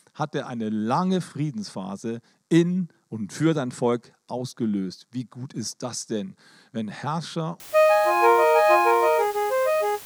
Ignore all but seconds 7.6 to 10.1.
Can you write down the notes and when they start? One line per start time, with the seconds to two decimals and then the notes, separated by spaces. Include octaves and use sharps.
7.74 D#5
7.90 G#5
8.06 F4
8.22 A#4
8.38 D#5
8.55 G#5
8.70 F4
8.86 A#4
9.02 D#5
9.18 G#4
9.34 G#4
9.51 C5
9.66 D#5
9.82 G#4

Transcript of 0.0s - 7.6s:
hat er eine lange Friedensphase in und für sein Volk ausgelöst. Wie gut ist das denn, wenn Herrscher